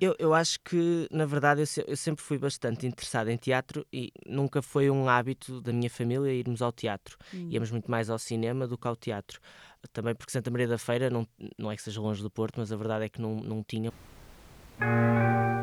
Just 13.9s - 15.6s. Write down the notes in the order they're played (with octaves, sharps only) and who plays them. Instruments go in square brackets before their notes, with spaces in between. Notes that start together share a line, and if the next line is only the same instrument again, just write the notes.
[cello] A#2 [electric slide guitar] F#4 G#4
[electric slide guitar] F#4 G4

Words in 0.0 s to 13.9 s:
Eu, eu acho que, na verdade, eu, eu sempre fui bastante interessado em teatro e nunca foi um hábito da minha família irmos ao teatro. Hum. Íamos muito mais ao cinema do que ao teatro. Também porque Santa Maria da Feira não, não é que seja longe do Porto, mas a verdade é que não, não tinha